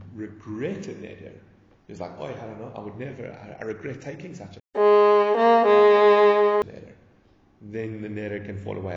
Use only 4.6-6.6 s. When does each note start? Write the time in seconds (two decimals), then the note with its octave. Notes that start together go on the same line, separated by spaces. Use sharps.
4.77 G#3
5.36 A#3
5.65 G#3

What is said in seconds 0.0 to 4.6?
regret a neder, it's like, oh, I don't know, I would never, I, I regret taking such a